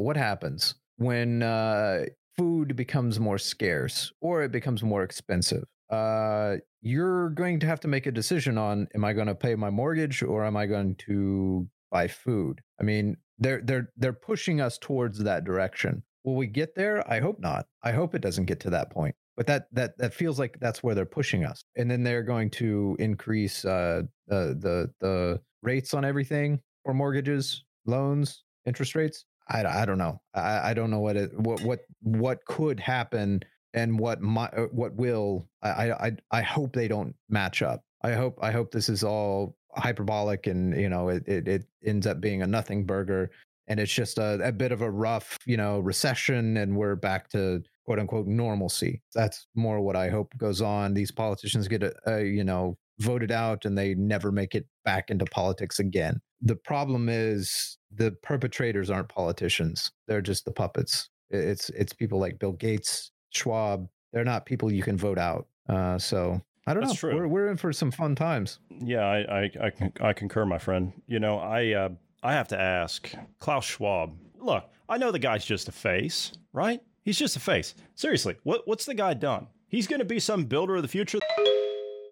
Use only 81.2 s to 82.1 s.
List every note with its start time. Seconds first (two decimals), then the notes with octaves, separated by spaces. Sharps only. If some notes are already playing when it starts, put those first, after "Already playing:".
81.21 D#5
81.29 E5
81.38 G#4
81.46 C5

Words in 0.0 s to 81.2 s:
What happens when uh, food becomes more scarce or it becomes more expensive. Uh, you're going to have to make a decision on: Am I going to pay my mortgage or am I going to buy food? I mean, they're they're they're pushing us towards that direction. Will we get there? I hope not. I hope it doesn't get to that point. But that that that feels like that's where they're pushing us. And then they're going to increase uh, the the the rates on everything for mortgages, loans, interest rates. I, I don't know. I, I don't know what it what what what could happen and what my uh, what will. I I I hope they don't match up. I hope I hope this is all hyperbolic and you know it it, it ends up being a nothing burger and it's just a, a bit of a rough you know recession and we're back to quote unquote normalcy. That's more what I hope goes on. These politicians get a, a you know voted out and they never make it back into politics again. The problem is the perpetrators aren't politicians. They're just the puppets. It's it's people like Bill Gates, Schwab. They're not people you can vote out. Uh, so I don't That's know. True. We're we're in for some fun times. Yeah, I I I, I concur, my friend. You know, I uh, I have to ask Klaus Schwab. Look, I know the guy's just a face, right? He's just a face. Seriously, what what's the guy done? He's going to be some builder of the future.